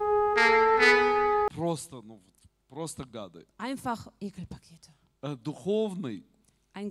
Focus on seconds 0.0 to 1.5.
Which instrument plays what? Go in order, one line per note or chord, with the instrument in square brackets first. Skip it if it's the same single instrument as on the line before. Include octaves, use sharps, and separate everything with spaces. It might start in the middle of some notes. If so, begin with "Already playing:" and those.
Already playing: [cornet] G#4
[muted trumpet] A#3 [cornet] A4
[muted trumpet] B3 [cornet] G#4